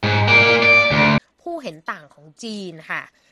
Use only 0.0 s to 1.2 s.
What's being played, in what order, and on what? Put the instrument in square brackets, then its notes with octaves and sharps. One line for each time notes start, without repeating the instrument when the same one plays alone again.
[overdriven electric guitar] G#2
A#3 D5
D5
D2